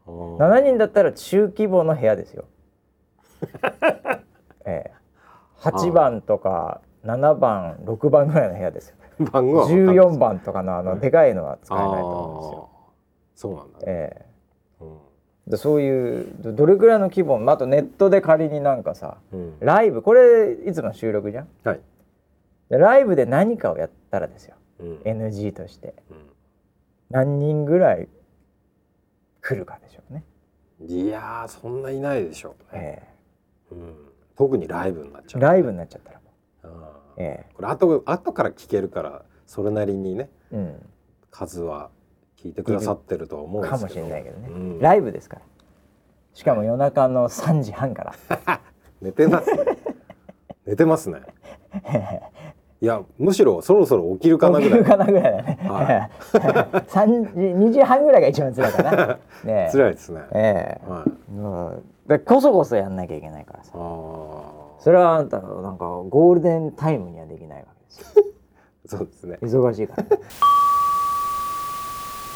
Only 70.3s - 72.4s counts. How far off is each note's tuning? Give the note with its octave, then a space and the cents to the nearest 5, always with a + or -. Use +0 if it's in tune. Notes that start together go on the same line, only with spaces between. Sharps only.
D6 -45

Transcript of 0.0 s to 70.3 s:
うん。7人だったら中規模の部屋ですよ。ええ。8番とか7番6番ぐらいの部屋ですよ。番号は分かんない14番とかのあのでかいのは使えないと思うんですよ。そうなんだね。えうんえ。でそういうどどれぐらいの規模あとネットで仮になんかさうん。ライブこれいつも収録じゃん？はい。でライブで何かをやったらですよ。うん。NG として。うん。何人ぐらい来るかでしょうね、いやーそんないないでしょうね、えうん、特にライブになっちゃう。えライブになっちゃったらもあう、ー。えこれ後後から聞けるからそれなりにね。えうん。数は聞いてくださってるとは思うんかもしれないけどね、うん。ライブですから。しかも夜中の3時半から。寝てますね。寝てますね。いやむしろそろそろ起きるかなぐらい。起きるかなぐらいだね、は 三時2時半ぐらいが一番辛いかな。ねえ。辛いですね、ええ。はい、うん。でこそこそやんなきゃいけないからさ。それはあんたなんかゴールデンタイムにはできないわけですよ。そうですね。忙しいから、ね、